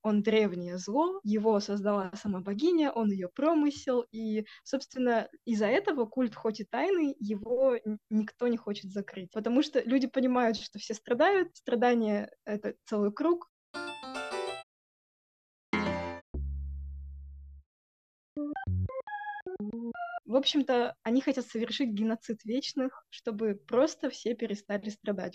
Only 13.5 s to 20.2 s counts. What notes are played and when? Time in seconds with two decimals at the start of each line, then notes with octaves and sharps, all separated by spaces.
13.74 D4 F4
13.87 A5
14.03 C4
14.15 A4 C5 D5 F5 F#5
14.31 F#4 G4 A4 B4 D5 F#5
14.47 E5 G5
15.73 F2 G#3 C7
15.86 F2 D5
16.34 C#2
18.37 D4
18.56 G5
18.67 F#2
18.89 C5
19.07 G#5
19.46 F#4
19.60 G#3
19.73 A#3
19.95 F5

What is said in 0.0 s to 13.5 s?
Он древнее зло, его создала сама богиня, он ее промысел, и, собственно, из-за этого культ хоть и тайный, его никто не хочет закрыть. Потому что люди понимают, что все страдают, страдания— это целый круг.